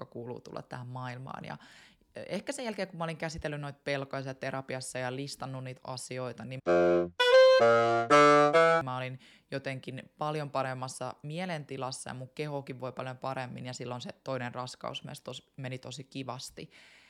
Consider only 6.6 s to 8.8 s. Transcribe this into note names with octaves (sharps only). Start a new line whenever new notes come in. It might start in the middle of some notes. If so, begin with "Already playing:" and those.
F2
B4
C5
A#2
D3
E3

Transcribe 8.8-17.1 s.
mä olin jotenkin paljon paremmassa mielentilassa ja mun kehokin voi paljon paremmin ja silloin se toinen raskaus myös tos, meni tosi kivasti.